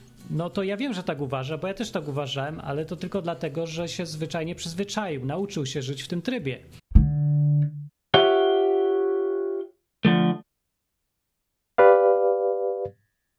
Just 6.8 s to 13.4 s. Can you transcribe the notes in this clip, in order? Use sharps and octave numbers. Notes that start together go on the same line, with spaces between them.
D3
F4 G4 C#5 E5 F#5
D3 F3 A3
G4 B4 D5 F5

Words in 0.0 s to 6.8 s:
no to ja wiem, że tak uważa, bo ja też tak uważałem, ale to tylko dlatego, że się zwyczajnie przyzwyczaił, nauczył się żyć w tym trybie.